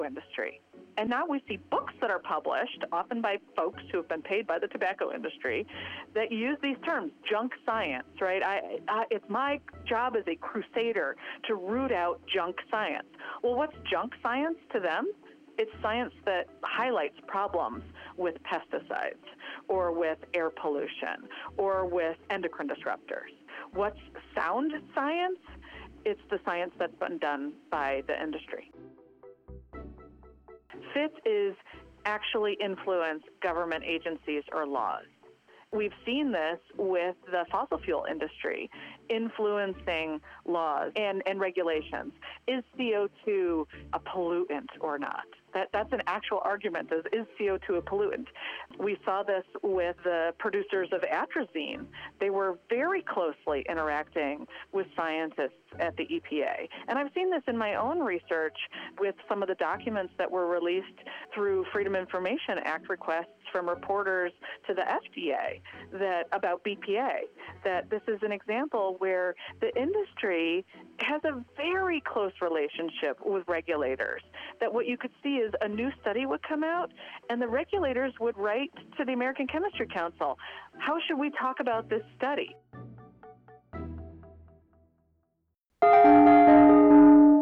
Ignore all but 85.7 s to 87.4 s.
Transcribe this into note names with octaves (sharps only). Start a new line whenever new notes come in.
G#4 F5
G5
D4 G5
G#4 F5
D4 D#5
G#4
D4